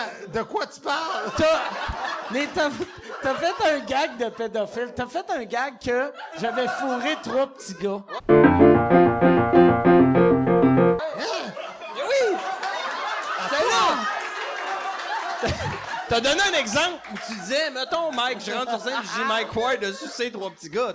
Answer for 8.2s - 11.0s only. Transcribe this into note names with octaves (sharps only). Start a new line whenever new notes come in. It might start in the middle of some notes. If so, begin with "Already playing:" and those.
D3 A3 D4 F4
F2
D3 A3 D4 F4
A#2
F3 C4 F4
A#2
F3 C4 F4
A#2
F3 C4 F4
A#2
F3 C4 F4
C3
F3 A#3
C3
F3 A#3
C3
F3 A#3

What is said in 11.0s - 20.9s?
Mais oui! C'est là! T'as donné un exemple? Où tu disais, mettons, Mike, je rentre sur scène, je dis Mike Ward a sucé trois petits gars.